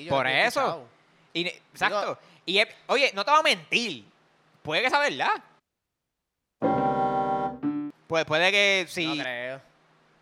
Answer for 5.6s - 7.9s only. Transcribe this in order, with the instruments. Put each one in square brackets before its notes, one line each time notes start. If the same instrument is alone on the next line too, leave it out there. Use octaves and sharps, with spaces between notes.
[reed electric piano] A2 F3 [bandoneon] D#3 G3 [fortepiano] C#4 C5
[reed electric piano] C#2 B3 C4
[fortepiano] D3